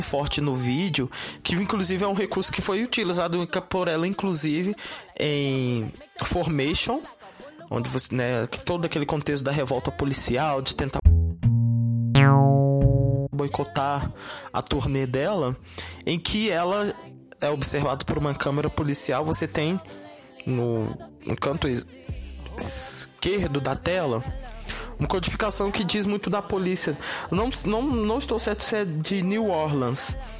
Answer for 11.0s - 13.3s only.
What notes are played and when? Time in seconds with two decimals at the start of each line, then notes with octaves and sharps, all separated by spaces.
11.05 E2
11.43 A#2
12.15 C#3
12.81 A#1